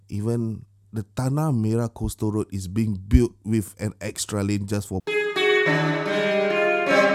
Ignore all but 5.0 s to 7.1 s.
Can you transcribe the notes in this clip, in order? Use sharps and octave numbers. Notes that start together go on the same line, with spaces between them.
G#4
F#4
D#3 D4
G3 G#3
F4
G3 C4 C#4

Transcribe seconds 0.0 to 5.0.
Even the Tanah Merah Coastal Road is being built with an extra lane just for